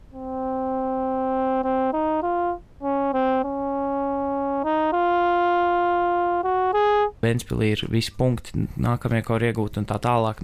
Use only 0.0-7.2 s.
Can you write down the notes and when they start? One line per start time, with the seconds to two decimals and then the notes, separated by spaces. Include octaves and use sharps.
0.13 C4
1.64 C4
1.93 D#4
2.23 F4
2.83 C#4
3.14 C4
3.44 C#4
4.64 D#4
4.93 F4
6.44 F#4
6.73 G#4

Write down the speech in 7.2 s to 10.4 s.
Vēnspīlī ir visi punkti, nākamie, ko var iegūt un tā tālāk.